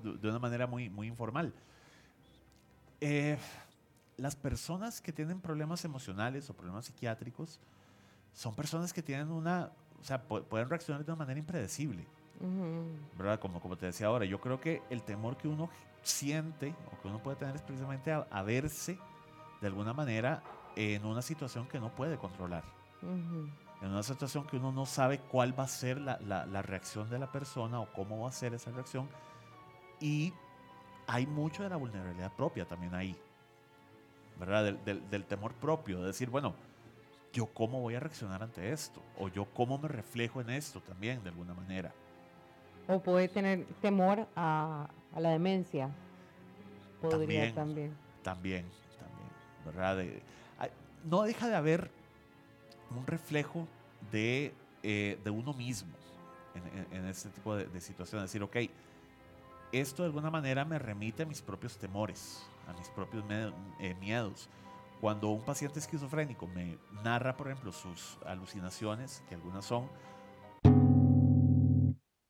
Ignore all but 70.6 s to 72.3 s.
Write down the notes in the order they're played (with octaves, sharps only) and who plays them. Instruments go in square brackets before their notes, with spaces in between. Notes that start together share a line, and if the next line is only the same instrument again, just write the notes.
[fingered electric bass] G2 C#3 B3 C4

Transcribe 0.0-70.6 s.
de una manera muy, muy informal. Eh, las personas que tienen problemas emocionales o problemas psiquiátricos son personas que tienen una, o sea, pueden reaccionar de una manera impredecible. ¿Verdad? Como, como te decía ahora, yo creo que el temor que uno siente o que uno puede tener es precisamente a, verse de alguna manera en una situación que no puede controlar. En una situación que uno no sabe cuál va a ser la, la, la reacción de la persona o cómo va a ser esa reacción. Y hay mucho de la vulnerabilidad propia también ahí. ¿Verdad? Del, temor propio, de decir, bueno, yo cómo voy a reaccionar ante esto, o yo cómo me reflejo en esto también, de alguna manera. O puede tener temor a, la demencia, podría también. También, también, ¿verdad? no deja de haber un reflejo de, eh, de uno mismo en, este tipo de, de situaciones, decir, ok, esto de alguna manera me remite a mis propios temores, a mis propios eh, miedos. Cuando un paciente esquizofrénico me narra, por ejemplo, sus alucinaciones, que algunas son,